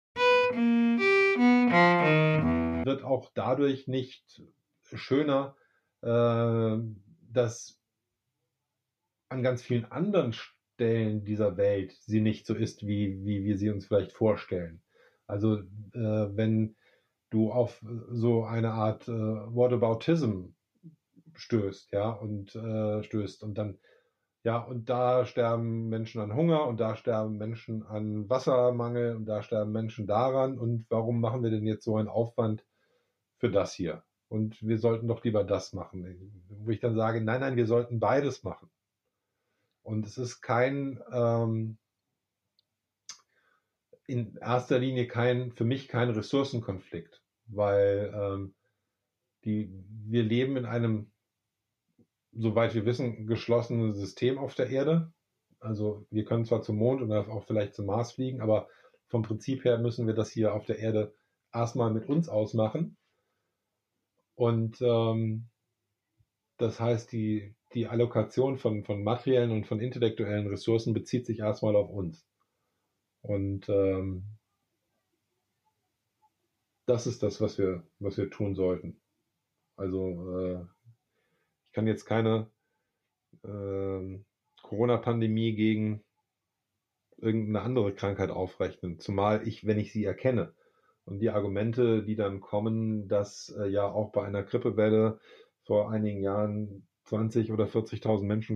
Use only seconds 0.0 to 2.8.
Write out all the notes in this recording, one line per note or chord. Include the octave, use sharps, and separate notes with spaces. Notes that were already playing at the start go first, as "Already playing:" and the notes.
B4
A#3
G4
B3
F3
D#3
E2